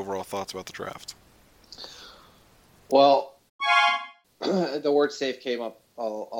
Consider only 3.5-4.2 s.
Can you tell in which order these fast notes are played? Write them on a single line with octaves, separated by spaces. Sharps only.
C#6 G#5 F5 C6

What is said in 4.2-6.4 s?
the word "safe" came up a, a